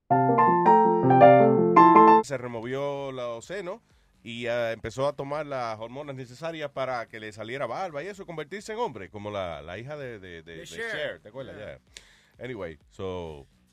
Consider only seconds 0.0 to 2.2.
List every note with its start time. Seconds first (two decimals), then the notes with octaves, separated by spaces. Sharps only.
0.10 C3 F5 A5
0.29 A#3
0.38 A5 C6
0.47 F3
0.65 A3 G5 A#5
0.85 F3
1.03 C3
1.10 G5
1.21 C3 D5 F5
1.40 A3
1.58 F3
1.76 E4 A5 C6
1.95 A3 A5 C6
2.07 A5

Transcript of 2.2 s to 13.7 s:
se removió los senos y eh, empezó a tomar las hormonas necesarias para que le saliera barba y eso, convertirse en hombre, como la, la hija de, de, de- De de Cher. Cher, ¿te acuerdas? Yeah. Yeah. Anyway, so...